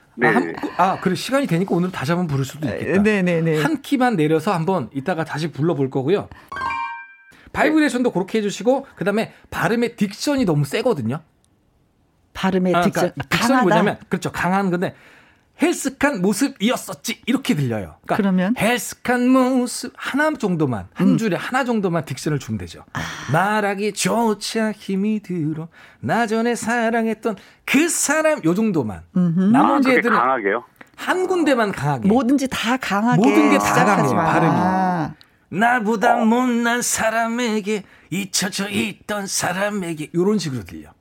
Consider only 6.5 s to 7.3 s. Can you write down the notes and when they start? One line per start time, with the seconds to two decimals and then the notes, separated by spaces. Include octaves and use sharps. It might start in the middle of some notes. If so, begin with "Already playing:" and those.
6.52 C#6
6.56 G6
6.61 C6
6.66 A#5
6.70 D7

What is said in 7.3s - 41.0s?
바이브레이션도 그렇게 해주시고 그다음에 발음의 diction이 너무 세거든요. 발음의 아, diction 그러니까 diction이 뭐냐면 그렇죠 강한 건데 핼쑥한 모습이었었지 이렇게 들려요. 그러니까 그러면 핼쑥한 모습 하나 정도만 한 음. 줄에 하나 정도만 diction을 주면 되죠. 아. 말하기 조차 힘이 들어 나 전에 사랑했던 그 사람 요 정도만. 음흠. 나머지 아, 애들은 강하게요? 한 군데만 강하게. 뭐든지 다 강하게. 모든 게 다 강해요 발음이. 나보다 어. 못난 사람에게 잊혀져 있던 사람에게 이런 식으로 들려.